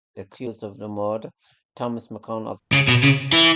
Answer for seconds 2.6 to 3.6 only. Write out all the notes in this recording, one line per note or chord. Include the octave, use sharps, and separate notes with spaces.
C#3
B2
C#3
E3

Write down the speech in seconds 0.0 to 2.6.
accused of the murder. Thomas McConnell of